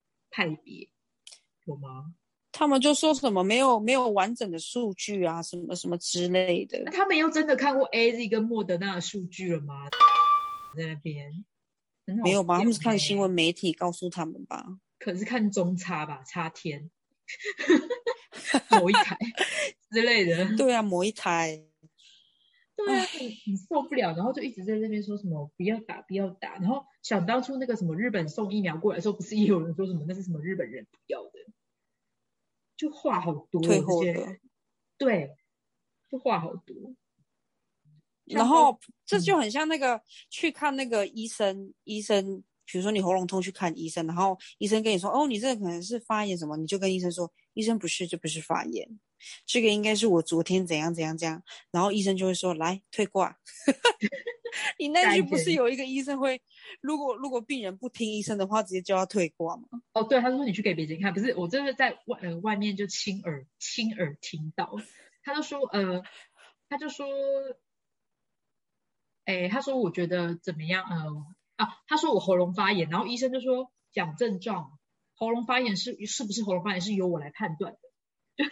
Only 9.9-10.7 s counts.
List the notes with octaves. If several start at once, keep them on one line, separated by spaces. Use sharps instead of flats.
F#6
D6
G#5
D6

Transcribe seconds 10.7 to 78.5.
在那边没有吧？他们是看新闻，媒体告诉他们吧。可能是看中差吧，差天某一台之类的。对啊，某一台，对啊，你你受不了，然后就一直在那边说什么不要打，不要打。然后想当初那个什么日本送疫苗过来的时候，不是也有人说什么那是什么日本人不要的，就话好多对，就话好多。然后这嗯就很像那个去看那个医生，医生，比如说你喉咙痛去看医生，然后医生跟你说，哦，你这个可能是发炎什么，你就跟医生说，医生不是，这不是发炎，这个应该是我昨天怎样怎样怎样，然后医生就会说，来退挂，你那句不是有一个医生会，如果如果病人不听医生的话，直接就要退挂吗？哦，对，他说你去给别人看，不是，我真的在外呃外面就亲耳亲耳听到，他就说呃，他就说，哎，他说我觉得怎么样？呃啊，他说我喉咙发炎，然后医生就说讲症状，喉咙发炎是是不是喉咙发炎是由我来判断的，